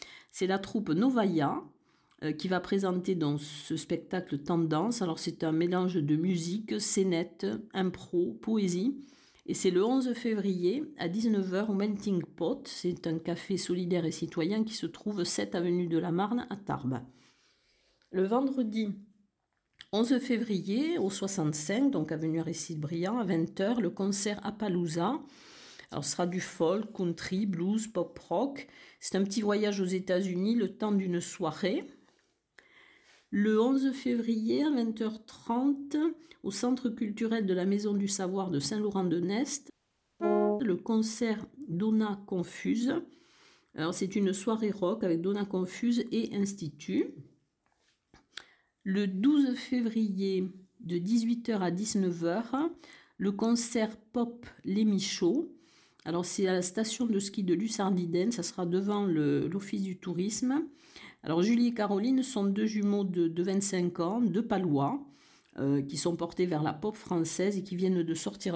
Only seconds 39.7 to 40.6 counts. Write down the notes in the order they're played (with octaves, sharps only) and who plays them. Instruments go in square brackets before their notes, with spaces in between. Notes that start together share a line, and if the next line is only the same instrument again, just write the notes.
[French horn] G#3 [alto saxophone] F4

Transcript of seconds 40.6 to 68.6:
le concert Donna Confuse. C'est une soirée rock avec Donna Confuse et Institut. Le 12 février de 18h à 19h, le concert pop Les Michauds. Alors c'est à la station de ski de Lussardiden, ça sera devant l'office du tourisme. Alors Julie et Caroline sont deux jumeaux de, 25 ans, deux palois, euh, qui sont portés vers la pop française et qui viennent de sortir